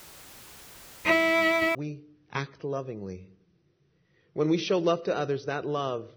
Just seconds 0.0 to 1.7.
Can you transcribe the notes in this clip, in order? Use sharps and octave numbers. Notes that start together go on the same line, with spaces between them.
E4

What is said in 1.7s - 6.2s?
we act lovingly. When we show love to others, that love